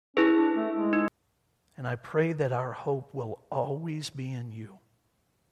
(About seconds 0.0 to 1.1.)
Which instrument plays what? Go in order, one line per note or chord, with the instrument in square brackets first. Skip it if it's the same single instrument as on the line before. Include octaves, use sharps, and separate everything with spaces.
[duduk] C#4 [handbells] E4 G#4 B4
[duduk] D4
A3
G#3
[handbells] D#4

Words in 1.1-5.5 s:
And I pray that our hope will always be in you.